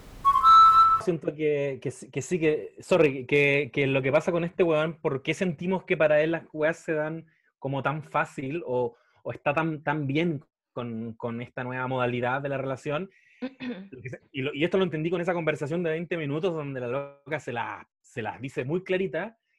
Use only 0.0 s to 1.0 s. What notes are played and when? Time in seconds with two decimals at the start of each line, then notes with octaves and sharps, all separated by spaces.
0.25 C#6
0.34 C6
0.43 E6